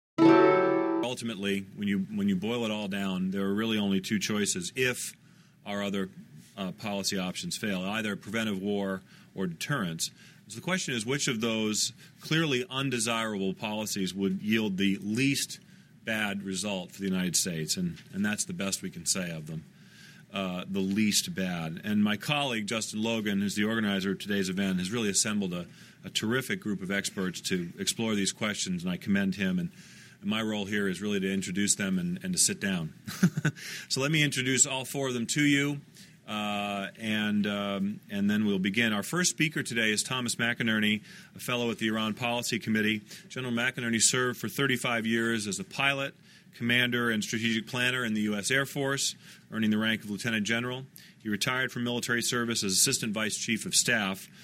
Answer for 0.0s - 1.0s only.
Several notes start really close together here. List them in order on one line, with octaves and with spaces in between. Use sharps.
E4 A4 F#3 G4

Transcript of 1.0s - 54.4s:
ultimately, when you, when you boil it all down, there are really only two choices if our other uh, policy options fail either preventive war or deterrence. So the question is which of those clearly undesirable policies would yield the least bad result for the United States? And, and that's the best we can say of them. Uh, the least bad. And my colleague, Justin Logan, who's the organizer of today's event, has really assembled a, a terrific group of experts to explore these questions, and I commend him. And, and my role here is really to introduce them and, and to sit down. so let me introduce all four of them to you. Uh, and um, and then we'll begin. Our first speaker today is Thomas McInerney, a fellow at the Iran Policy Committee. General McInerney served for 35 years as a pilot, commander, and strategic planner in the U.S. Air Force, earning the rank of lieutenant general. He retired from military service as Assistant Vice Chief of Staff